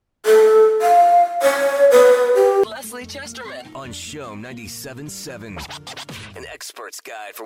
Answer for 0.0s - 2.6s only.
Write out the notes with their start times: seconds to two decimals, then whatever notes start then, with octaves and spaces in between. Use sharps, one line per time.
0.26 A4
0.82 F5
1.42 C#5
1.91 B4
2.35 G4